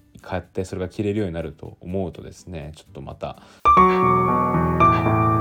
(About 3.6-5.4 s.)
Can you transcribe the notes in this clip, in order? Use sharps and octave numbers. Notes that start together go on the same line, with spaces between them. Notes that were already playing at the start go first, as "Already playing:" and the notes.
D6
F#3 C#6
E1
B2
E2
A2 D6
A2